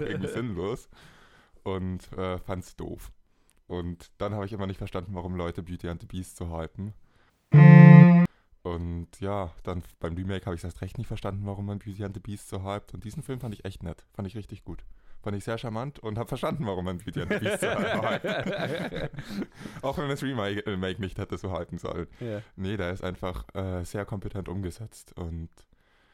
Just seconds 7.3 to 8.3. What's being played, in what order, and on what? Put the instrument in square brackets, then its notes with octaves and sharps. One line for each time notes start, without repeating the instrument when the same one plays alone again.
[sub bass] D3 [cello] F3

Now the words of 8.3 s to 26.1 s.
Und ja, dann beim Remake habe ich erst recht nicht verstanden, warum man Beauty and the Beast so hypt. Und diesen Film fand ich echt nett. Fand ich richtig gut. Fand ich sehr charmant und habe verstanden, warum man Beauty and the Beast so hypt. Auch wenn das Remake Remake nicht hätte so hypen sollen. Ja. Nee, der ist einfach äh, sehr kompetent umgesetzt und